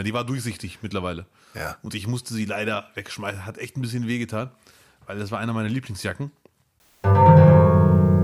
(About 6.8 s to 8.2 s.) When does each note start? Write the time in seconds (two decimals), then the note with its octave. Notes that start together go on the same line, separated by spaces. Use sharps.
7.04 G2
7.15 C3
7.26 D#3
7.37 F#2
7.48 A2